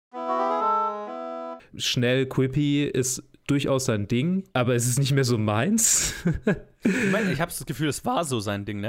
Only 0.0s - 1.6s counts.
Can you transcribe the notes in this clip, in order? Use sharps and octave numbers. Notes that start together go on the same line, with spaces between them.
B3 E4
F#4
G4
G#4
G#3 A4
B3 E4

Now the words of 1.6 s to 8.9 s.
schnell quippy ist durchaus sein Ding, aber es ist nicht mehr so meins. ich meine, ich habe das Gefühl, es war so sein Ding, ne?